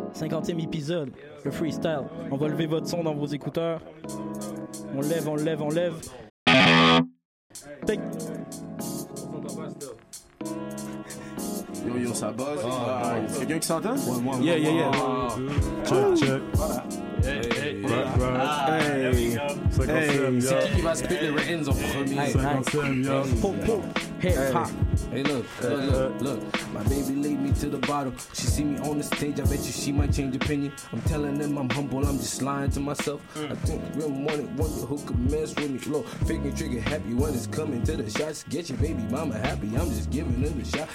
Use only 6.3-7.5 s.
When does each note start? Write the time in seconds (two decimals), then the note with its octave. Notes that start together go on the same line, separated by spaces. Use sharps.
6.47 E2
6.54 C3
6.60 F#2
6.66 E2